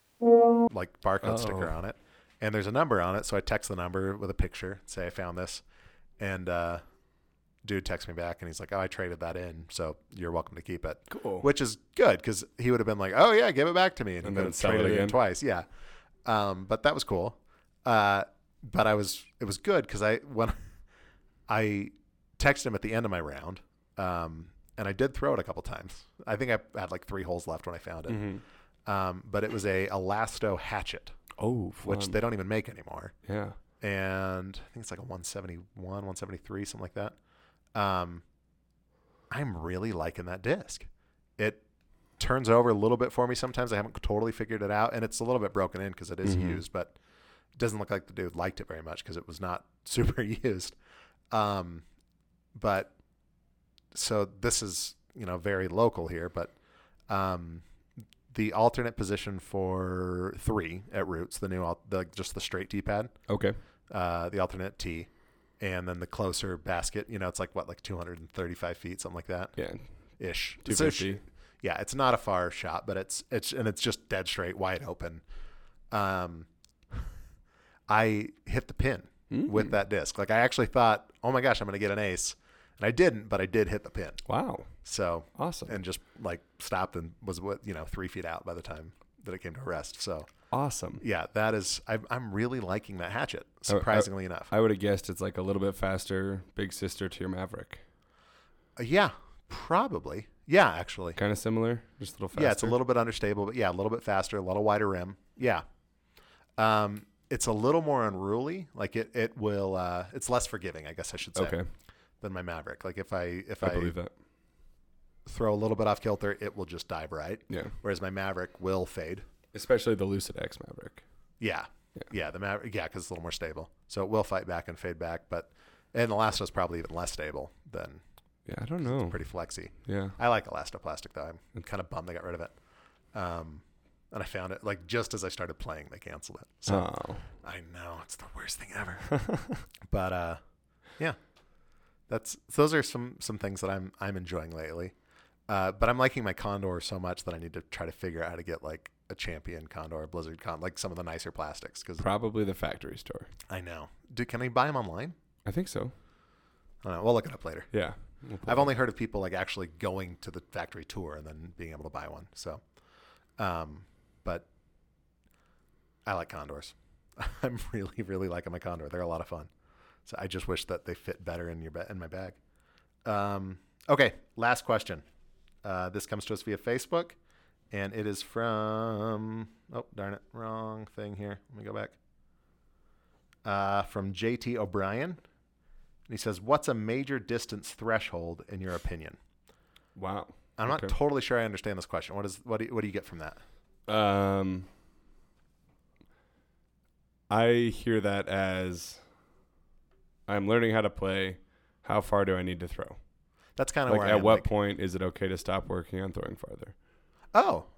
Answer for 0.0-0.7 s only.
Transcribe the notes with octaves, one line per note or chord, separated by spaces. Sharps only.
A#3